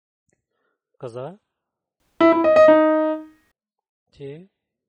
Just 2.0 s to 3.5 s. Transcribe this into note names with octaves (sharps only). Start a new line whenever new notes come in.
E4
E4
D#5
D#5
D#4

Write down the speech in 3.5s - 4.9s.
че